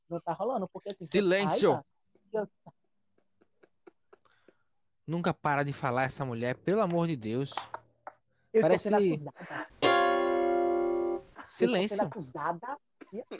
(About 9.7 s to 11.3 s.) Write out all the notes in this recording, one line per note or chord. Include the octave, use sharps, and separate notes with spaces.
G3 C4 F4 C#5 F5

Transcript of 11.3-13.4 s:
Eu Silêncio. estou sendo acusada